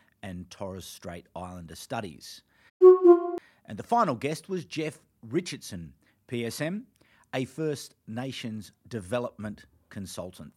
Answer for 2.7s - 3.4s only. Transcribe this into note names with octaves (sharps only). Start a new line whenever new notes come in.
F#4
F4